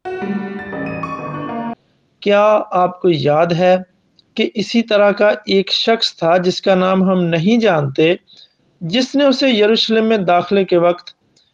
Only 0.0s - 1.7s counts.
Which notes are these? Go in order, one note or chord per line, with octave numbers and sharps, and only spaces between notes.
F#4
G3
A6
A1
D#7
C#6
G1
D4
A#3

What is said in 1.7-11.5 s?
क्या आपको याद है कि इसी तरह का एक शख्स था जिसका नाम हम नहीं जानते, जिसने उसे यरूशलेम में दाखिले के वक्त